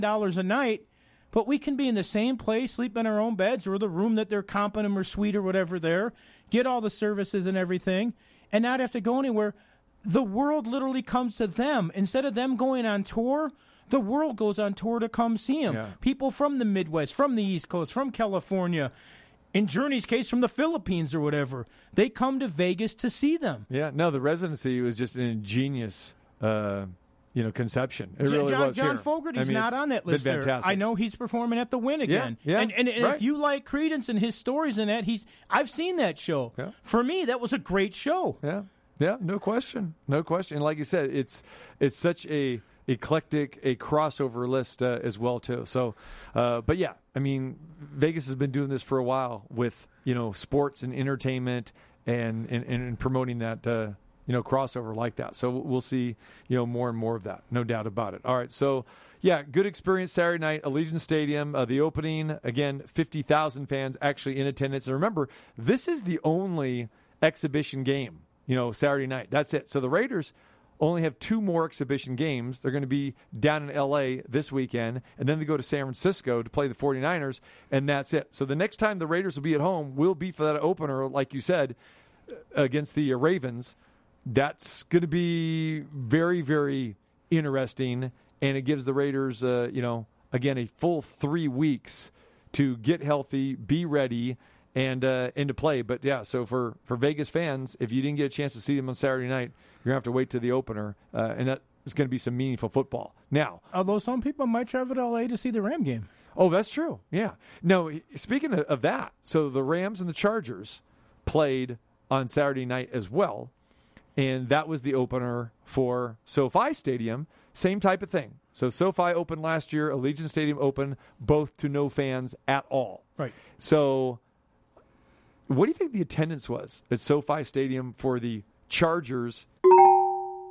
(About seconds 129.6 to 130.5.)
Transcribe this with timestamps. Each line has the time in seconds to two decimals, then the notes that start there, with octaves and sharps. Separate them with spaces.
129.64 F#4
129.71 A#5
129.78 G5
129.85 A5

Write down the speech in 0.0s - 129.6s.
dollars a night. But we can be in the same place, sleep in our own beds, or the room that they're comping them or suite or whatever there, get all the services and everything, and not have to go anywhere. The world literally comes to them. Instead of them going on tour, the world goes on tour to come see them. Yeah. People from the Midwest, from the East Coast, from California, in Journey's case, from the Philippines or whatever, they come to Vegas to see them. Yeah, no, the residency was just an ingenious, uh, you know, conception. It John, really was. John here. Fogerty's I mean, not on that list. There. I know he's performing at the Wynn again. yeah, and and, and right. if you like Creedence and his stories in that, he's I've seen that show. Yeah. For me, that was a great show. Yeah, yeah, no question, no question. And like you said, it's it's such a eclectic, a crossover list uh, as well too. So, uh, but yeah, I mean, Vegas has been doing this for a while with you know sports and entertainment and and, and promoting that. Uh, you know, crossover like that. So we'll see, you know, more and more of that. No doubt about it. All right. So, yeah, good experience Saturday night, Allegiant Stadium. Uh, the opening, again, 50,000 fans actually in attendance. And remember, this is the only exhibition game, you know, Saturday night. That's it. So the Raiders only have two more exhibition games. They're going to be down in LA this weekend, and then they go to San Francisco to play the 49ers, and that's it. So the next time the Raiders will be at home will be for that opener, like you said, against the uh, Ravens. That's going to be very, very interesting, and it gives the Raiders, uh, you know, again, a full three weeks to get healthy, be ready, and uh, and to play. But yeah, so for for Vegas fans, if you didn't get a chance to see them on Saturday night, you're gonna have to wait to the opener, uh, and that is going to be some meaningful football. Now, Although some people might travel to LA to see the Ram game. Oh, that's true. Yeah. No, speaking of, that, so the Rams and the Chargers played on Saturday night as well, and that was the opener for SoFi Stadium. Same type of thing. So SoFi opened last year, Allegiant Stadium open, both to no fans at all. Right. So, what do you think the attendance was at SoFi Stadium for the Chargers